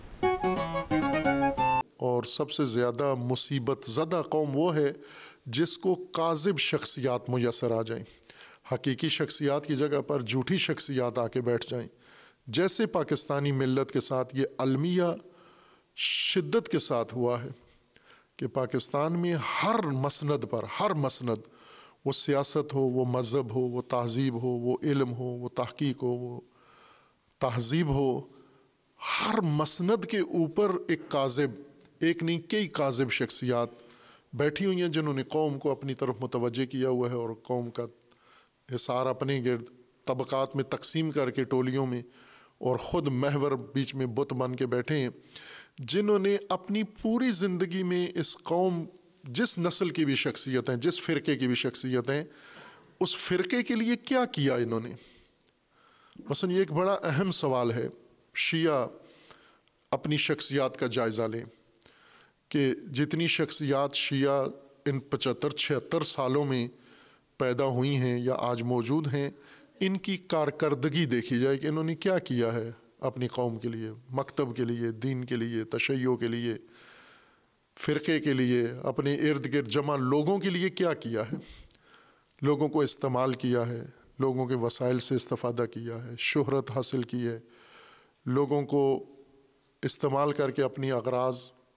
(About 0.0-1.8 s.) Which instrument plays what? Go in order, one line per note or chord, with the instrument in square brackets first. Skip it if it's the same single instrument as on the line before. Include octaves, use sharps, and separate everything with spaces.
[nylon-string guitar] F#4 [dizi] G#5
[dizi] G#5
[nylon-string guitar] F#3 F#4
[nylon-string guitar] E3 E4 [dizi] C#5
[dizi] C#5
[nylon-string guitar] D#3 D#4 [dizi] C5
[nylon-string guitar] C#3 C#4 [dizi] C#5
[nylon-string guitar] D#3 D#4 [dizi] D#5
[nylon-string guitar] C#3 C#4 [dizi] F#5
[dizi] G#5
[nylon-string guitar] C3 C4 [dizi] A5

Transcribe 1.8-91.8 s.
اور سب سے زیادہ مصیبت زدہ قوم وہ ہے جس کو کاذب شخصیات میسر آ جائیں۔ حقیقی شخصیات کی جگہ پر جھوٹی شخصیات آ کے بیٹھ جائیں۔ جیسے پاکستانی ملت کے ساتھ یہ المیہ شدت کے ساتھ ہوا ہے کہ پاکستان میں ہر مسند پر، ہر مسند وہ سیاست ہو، وہ مذہب ہو، وہ تہذیب ہو، وہ علم ہو، وہ تحقیق ہو، وہ تہذیب ہو، ہر مسند کے اوپر ایک کاذب ایک نہیں، کئی کاذب شخصیات بیٹھی ہوئی ہیں جنہوں نے قوم کو اپنی طرف متوجہ کیا ہوا ہے اور قوم کا حصار اپنے گرد طبقات میں تقسیم کر کے ٹولیوں میں اور خود محور بیچ میں بت بن کے بیٹھے ہیں، جنہوں نے اپنی پوری زندگی میں اس قوم، جس نسل کی بھی شخصیت ہیں، جس فرقے کی بھی شخصیت ہیں، اس فرقے کے لیے کیا کیا انہوں نے؟ مثلاً یہ ایک بڑا اہم سوال ہے، شیعہ اپنی شخصیات کا جائزہ لیں۔ کہ جتنی شخصیات شیعہ ان پچہتر، چھہتر سالوں میں پیدا ہوئی ہیں یا آج موجود ہیں، ان کی کارکردگی دیکھی جائے کہ انہوں نے کیا کیا ہے اپنی قوم کے لیے، مکتب کے لیے، دین کے لیے تشیعوں کے لیے، فرقے کے لیے، اپنے ارد گرد جمع لوگوں کے لیے کیا کیا ہے؟ لوگوں کو استعمال کیا ہے، لوگوں کے وسائل سے استفادہ کیا ہے، شہرت حاصل کی ہے، لوگوں کو استعمال کر کے اپنی اغراض